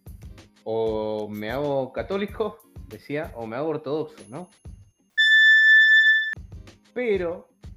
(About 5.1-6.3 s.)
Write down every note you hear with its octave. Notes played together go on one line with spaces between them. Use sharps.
A6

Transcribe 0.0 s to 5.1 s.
O me hago católico, decía, o me hago ortodoxo, ¿no?